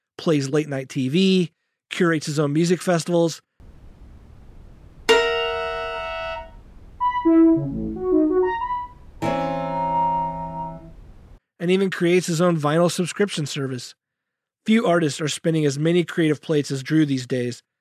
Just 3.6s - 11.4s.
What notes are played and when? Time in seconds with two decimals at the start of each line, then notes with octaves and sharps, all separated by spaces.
5.09 A#4 E5 F#5 A#5
7.00 B5
7.25 E4
7.56 C#3
7.70 A1
7.96 F#4
8.12 D#4
8.30 F#4
8.42 A#5
8.61 B5
9.22 E3 C4 C#4 A#5